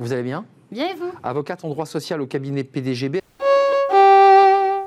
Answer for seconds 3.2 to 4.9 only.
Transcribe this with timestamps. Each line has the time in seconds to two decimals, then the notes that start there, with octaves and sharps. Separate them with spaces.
3.42 C#5
3.91 G4